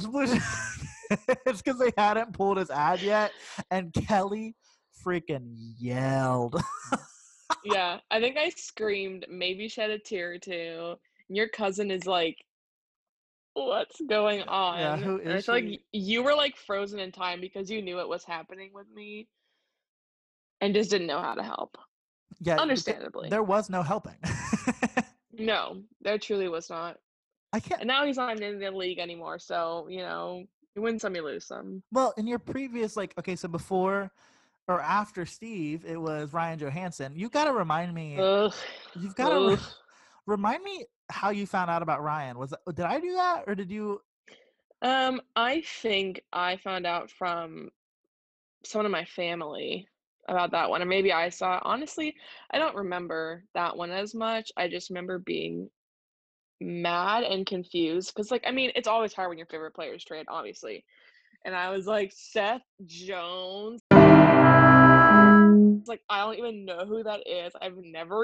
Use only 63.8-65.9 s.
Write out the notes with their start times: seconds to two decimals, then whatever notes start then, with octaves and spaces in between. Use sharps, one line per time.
63.91 C2 G#2 D#3 G3
64.42 C3 E4
65.11 G#3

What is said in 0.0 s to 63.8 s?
Blue Jackets." it's because they hadn't pulled his ad yet, and Kelly freaking yelled. yeah, I think I screamed, maybe shed a tear or two. And your cousin is like, what's going on? Yeah, who is and I feel she? like you were like frozen in time because you knew it was happening with me and just didn't know how to help. Yeah, understandably. There was no helping. no, there truly was not. I can't. And now he's not in the league anymore, so you know, you win some, you lose some. Well, in your previous, like, okay, so before or after Steve, it was Ryan Johansen. You got to remind me. Ugh. You've got to re- remind me how you found out about Ryan. Was did I do that or did you? Um, I think I found out from someone in my family about that one, or maybe I saw. It. Honestly, I don't remember that one as much. I just remember being mad and confused because, like, I mean, it's always hard when your favorite players trade, obviously and I was like, Seth Jones,